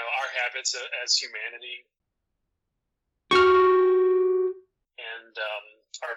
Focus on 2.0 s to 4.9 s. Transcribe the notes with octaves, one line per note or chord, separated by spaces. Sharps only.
F#4 G4 C#6 F6